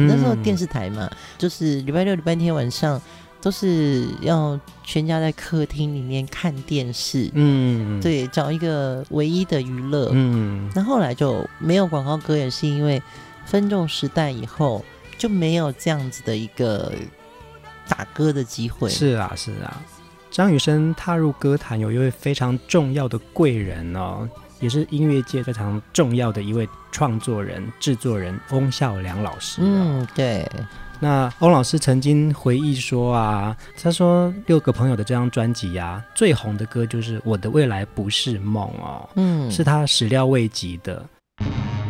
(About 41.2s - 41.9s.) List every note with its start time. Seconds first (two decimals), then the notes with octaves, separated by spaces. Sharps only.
41.40 G#2
41.46 C#3
41.51 C3
41.56 G#2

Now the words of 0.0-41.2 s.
嗯、那时候电视台嘛，就是礼拜六、礼拜天晚上都是要全家在客厅里面看电视，嗯，对，找一个唯一的娱乐，嗯。那后来就没有广告歌，也是因为分众时代以后就没有这样子的一个。打歌的机会是啊，是啊。张雨生踏入歌坛有一位非常重要的贵人哦，也是音乐界非常重要的一位创作人、制作人翁孝良老师。嗯，对。那翁老师曾经回忆说啊，他说六个朋友的这张专辑啊，最红的歌就是《我的未来不是梦》哦，嗯，是他始料未及的。